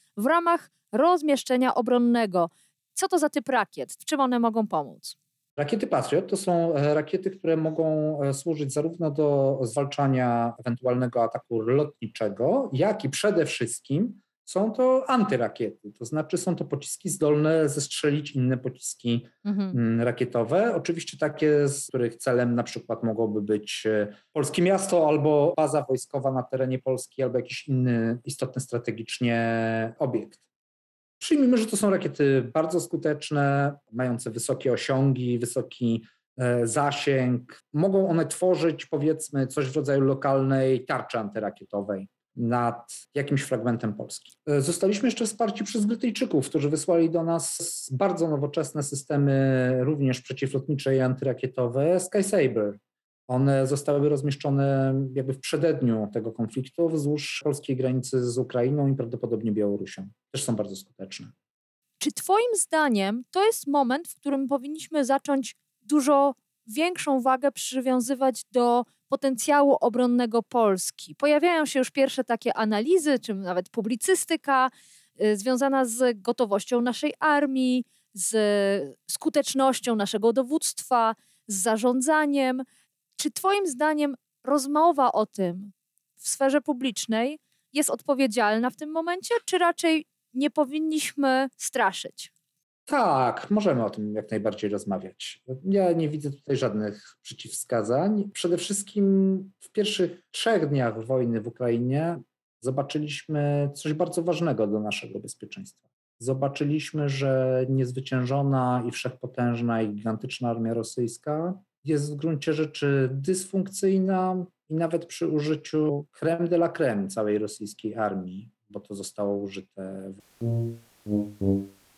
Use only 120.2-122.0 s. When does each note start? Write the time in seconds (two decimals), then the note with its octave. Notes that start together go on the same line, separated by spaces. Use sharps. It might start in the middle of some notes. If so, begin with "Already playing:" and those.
120.41 A#2
121.08 G#2
121.41 G2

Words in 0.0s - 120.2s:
w ramach rozmieszczenia obronnego. Co to za typ rakiet? W czym one mogą pomóc? Rakiety Patriot to są e, rakiety, które mogą e, służyć zarówno do zwalczania ewentualnego ataku lotniczego, jak i przede wszystkim są to antyrakiety, to znaczy są to pociski zdolne zestrzelić inne pociski mhm. Mm, rakietowe. Oczywiście takie, z których celem na przykład mogłoby być e, polskie miasto albo baza wojskowa na terenie Polski, albo jakiś inny istotny strategicznie obiekt. Przyjmijmy, że to są rakiety bardzo skuteczne, mające wysokie osiągi, wysoki e, zasięg. Mogą one tworzyć, powiedzmy, coś w rodzaju lokalnej tarczy antyrakietowej nad jakimś fragmentem Polski. E, zostaliśmy jeszcze wsparci przez Brytyjczyków, którzy wysłali do nas bardzo nowoczesne systemy, również przeciwlotnicze i antyrakietowe, Sky Saber. One zostały rozmieszczone jakby w przededniu tego konfliktu wzdłuż polskiej granicy z Ukrainą i prawdopodobnie Białorusią. Też są bardzo skuteczne. Czy Twoim zdaniem to jest moment, w którym powinniśmy zacząć dużo większą wagę przywiązywać do potencjału obronnego Polski? Pojawiają się już pierwsze takie analizy, czy nawet publicystyka y, związana z gotowością naszej armii, z skutecznością naszego dowództwa, z zarządzaniem. Czy Twoim zdaniem rozmowa o tym w sferze publicznej jest odpowiedzialna w tym momencie, czy raczej nie powinniśmy straszyć? Tak, możemy o tym jak najbardziej rozmawiać. Ja nie widzę tutaj żadnych przeciwwskazań. Przede wszystkim w pierwszych trzech dniach wojny w Ukrainie zobaczyliśmy coś bardzo ważnego dla naszego bezpieczeństwa. Zobaczyliśmy, że niezwyciężona i wszechpotężna i gigantyczna armia rosyjska jest w gruncie rzeczy dysfunkcyjna i nawet przy użyciu creme de la creme całej rosyjskiej armii, bo to zostało użyte w